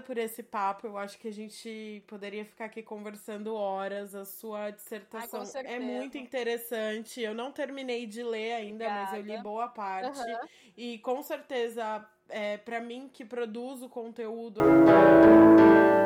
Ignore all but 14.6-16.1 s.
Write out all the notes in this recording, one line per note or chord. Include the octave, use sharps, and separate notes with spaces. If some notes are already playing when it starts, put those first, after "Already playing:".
Already playing: C#3 E3 C#4
E3 G3 C#4
A2
G3 D4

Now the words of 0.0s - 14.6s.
por esse papo. Eu acho que a gente poderia ficar aqui conversando horas. A sua dissertação Ai, é muito interessante. Eu não terminei de ler ainda, obrigada. mas eu li boa parte. Uhum. E com certeza, é, para mim que produzo conteúdo